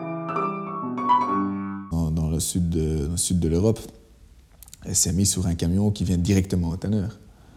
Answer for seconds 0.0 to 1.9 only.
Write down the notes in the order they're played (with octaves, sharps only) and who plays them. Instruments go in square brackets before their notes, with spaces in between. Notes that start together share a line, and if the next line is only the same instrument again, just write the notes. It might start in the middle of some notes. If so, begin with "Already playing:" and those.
Already playing: [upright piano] C#3 E3 D6
E6
G3 D6
C#6
B2
C#6
B5
C#6
G2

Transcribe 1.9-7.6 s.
dans, le sud de, dans le sud de l'Europe elle s'est mise sur un camion qui vient directement au tanneur.